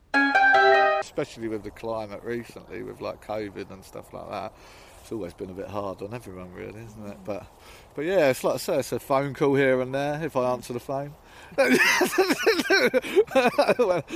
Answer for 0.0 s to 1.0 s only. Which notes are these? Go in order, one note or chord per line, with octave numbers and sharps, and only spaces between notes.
C#4 G#5
G5
G4 E5
D#5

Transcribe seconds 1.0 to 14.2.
especially with the climate recently, with like COVID and stuff like that. It's always been a bit hard on everyone, really, isn't it? But, but yeah, it's like I say, it's a phone call here and there if I answer the phone. when,